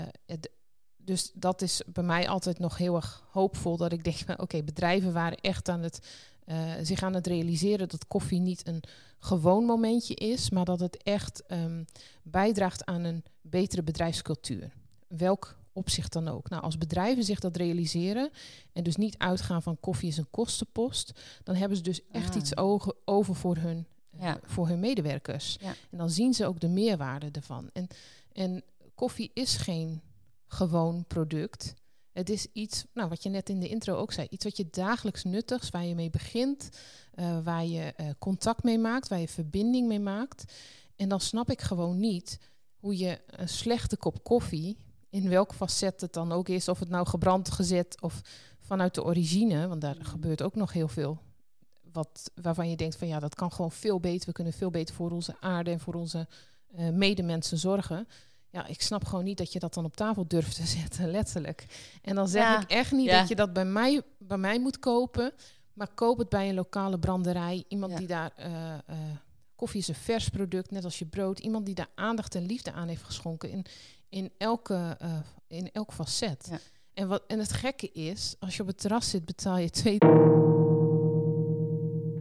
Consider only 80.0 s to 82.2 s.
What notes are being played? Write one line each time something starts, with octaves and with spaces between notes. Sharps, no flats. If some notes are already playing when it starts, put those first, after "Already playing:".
A#2 D#3 E3 A#4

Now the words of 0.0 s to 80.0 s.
het- dus dat is bij mij altijd nog heel erg hoopvol. Dat ik denk, van, oké, bedrijven waren echt aan het, eh, zich aan het realiseren dat koffie niet een gewoon momentje is, maar dat het echt ehm, bijdraagt aan een betere bedrijfscultuur. Welk opzicht dan ook. Nou, als bedrijven zich dat realiseren en dus niet uitgaan van koffie is een kostenpost, dan hebben ze dus echt Ah. iets over voor hun, eh, Ja. voor hun medewerkers. Ja. En dan zien ze ook de meerwaarde ervan. En, en koffie is geen gewoon product. Het is iets, nou, wat je net in de intro ook zei, iets wat je dagelijks nuttigs, waar je mee begint, eh, waar je eh, contact mee maakt, waar je verbinding mee maakt. En dan snap ik gewoon niet hoe je een slechte kop koffie, in welk facet het dan ook is, of het nou gebrand gezet of vanuit de origine, want daar gebeurt ook nog heel veel. Wat, waarvan je denkt van ja, dat kan gewoon veel beter. We kunnen veel beter voor onze aarde en voor onze eh, medemensen zorgen. Ja, ik snap gewoon niet dat je dat dan op tafel durft te zetten, letterlijk. En dan zeg Ja, ik echt niet ja. dat je dat bij mij, bij mij moet kopen. Maar koop het bij een lokale branderij. Iemand Ja. die daar... eh, eh, koffie is een vers product, net als je brood. Iemand die daar aandacht en liefde aan heeft geschonken in, in, elke, eh, in elk facet. En, wat, en het gekke is, als je op het terras zit, betaal je 2,